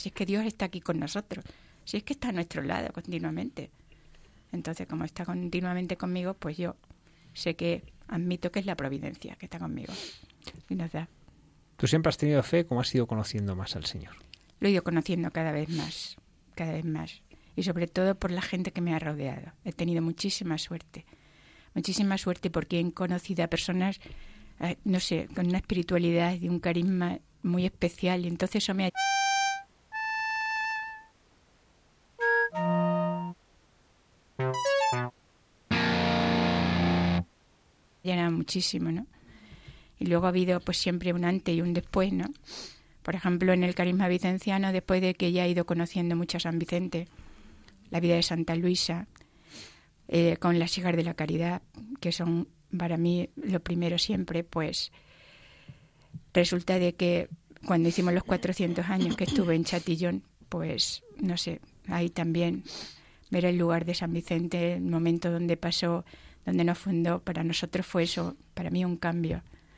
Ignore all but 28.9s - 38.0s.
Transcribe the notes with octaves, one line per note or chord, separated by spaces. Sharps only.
G5
A5
A#4 G#6
F3 D#5 A#5
C3
B5
C#5
A5
B2
F2 A#3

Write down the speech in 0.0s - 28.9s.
Si es que Dios está aquí con nosotros. Si es que está a nuestro lado continuamente. Entonces, como está continuamente conmigo, pues yo sé que admito que es la providencia que está conmigo. Y nos da. ¿Tú siempre has tenido fe? ¿Cómo has ido conociendo más al Señor? Lo he ido conociendo cada vez más. Cada vez más y sobre todo por la gente que me ha rodeado. He tenido muchísima suerte, muchísima suerte porque he conocido a personas, no sé, con una espiritualidad y un carisma muy especial y entonces eso me ha